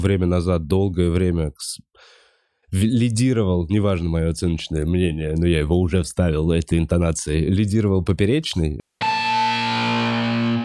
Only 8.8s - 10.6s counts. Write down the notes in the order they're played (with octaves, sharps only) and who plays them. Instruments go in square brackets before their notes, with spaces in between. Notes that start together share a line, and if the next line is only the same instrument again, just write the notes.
[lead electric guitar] A#2 A5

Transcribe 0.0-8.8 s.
время назад, долгое время лидировал, неважно мое оценочное мнение, но я его уже вставил этой интонацией, лидировал Поперечный